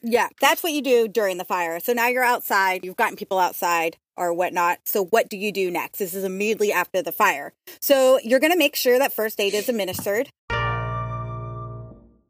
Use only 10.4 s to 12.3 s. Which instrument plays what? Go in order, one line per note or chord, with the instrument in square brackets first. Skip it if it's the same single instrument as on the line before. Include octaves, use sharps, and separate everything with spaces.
[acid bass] A#1 [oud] A#2 C#3 [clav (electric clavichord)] A#4 D5 [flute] D6